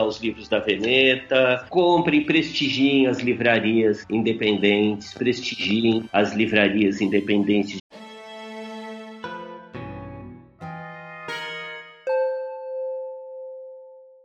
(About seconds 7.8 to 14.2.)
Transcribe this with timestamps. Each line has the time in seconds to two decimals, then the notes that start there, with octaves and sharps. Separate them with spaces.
7.93 A3 A4 E5
9.24 F3 B4
9.75 A#1 G2 B2 E3 C#4
10.61 E3 F4 D#5 G5 G#5
11.28 A#4 G#6 C#7 F#7
12.07 C5 A5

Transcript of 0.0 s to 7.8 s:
os livros da Veneta, comprem, prestigiem as livrarias independentes, prestigiem as livrarias independentes